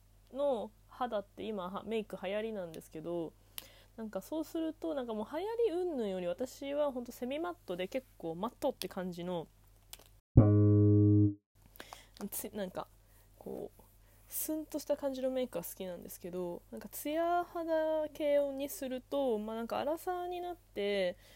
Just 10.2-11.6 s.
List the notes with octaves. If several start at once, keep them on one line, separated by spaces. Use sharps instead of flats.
G#2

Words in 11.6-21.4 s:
つなんかこうスンとした感じのメイクが好きなんですけどなんかツヤ肌系にするとまあなんか粗さになって